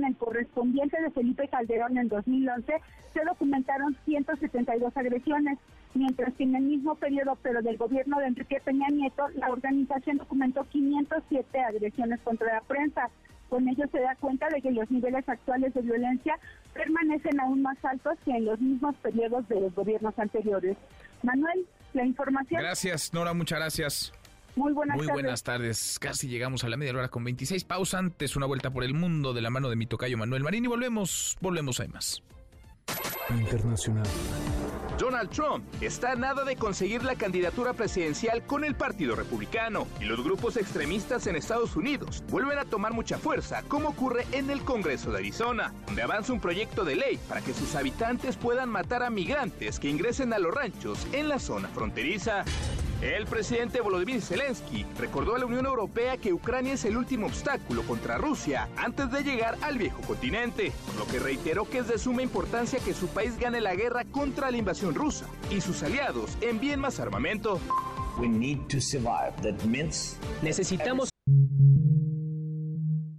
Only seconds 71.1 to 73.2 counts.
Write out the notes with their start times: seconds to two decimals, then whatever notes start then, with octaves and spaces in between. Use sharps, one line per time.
71.27 C#3
71.59 C#3
71.76 D#3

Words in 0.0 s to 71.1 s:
el correspondiente de Felipe Calderón en 2011 se documentaron 172 agresiones, mientras que en el mismo periodo, pero del gobierno de Enrique Peña Nieto, la organización documentó 507 agresiones contra la prensa. Con ello se da cuenta de que los niveles actuales de violencia permanecen aún más altos que en los mismos periodos de los gobiernos anteriores. Manuel, la información. Gracias, Nora, muchas gracias. Muy buenas Muy buenas tardes. Casi llegamos a la media hora con 26. Pausa antes, una vuelta por el mundo de la mano de mi tocayo Manuel Marín y volvemos, volvemos, hay más. Internacional. Donald Trump está a nada de conseguir la candidatura presidencial con el Partido Republicano y los grupos extremistas en Estados Unidos vuelven a tomar mucha fuerza, como ocurre en el Congreso de Arizona, donde avanza un proyecto de ley para que sus habitantes puedan matar a migrantes que ingresen a los ranchos en la zona fronteriza. El presidente Volodymyr Zelensky recordó a la Unión Europea que Ucrania es el último obstáculo contra Rusia antes de llegar al viejo continente, por lo que reiteró que es de suma importancia que su país gane la guerra contra la invasión rusa y sus aliados envíen más armamento. Necesitamos